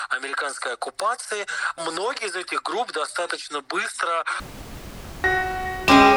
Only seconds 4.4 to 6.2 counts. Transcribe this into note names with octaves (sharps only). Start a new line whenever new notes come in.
F#4 A#6
G#3 C#4 G#4 G5 D6 E7